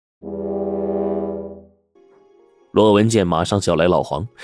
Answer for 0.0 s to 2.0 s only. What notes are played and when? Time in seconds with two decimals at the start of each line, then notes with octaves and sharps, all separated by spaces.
0.24 E2 G3